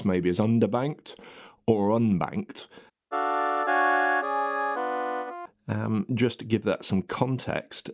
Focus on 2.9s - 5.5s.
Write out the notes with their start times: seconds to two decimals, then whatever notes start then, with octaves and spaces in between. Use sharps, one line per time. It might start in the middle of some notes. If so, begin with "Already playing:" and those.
3.12 D4 F#4 A4 D5 F5
3.66 D4 F#4 C#5 F5 G#5
4.21 C#4 G#4 D5 G#5
4.75 B3 D4 F4 B4
5.29 F4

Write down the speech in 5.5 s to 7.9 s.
Um, just to give that some context,